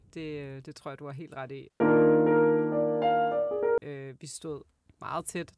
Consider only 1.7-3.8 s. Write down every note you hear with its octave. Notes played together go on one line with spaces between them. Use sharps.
D#3 A#3 D4 F4 A#4
A#4
D5
F5
D5
G#4
A#4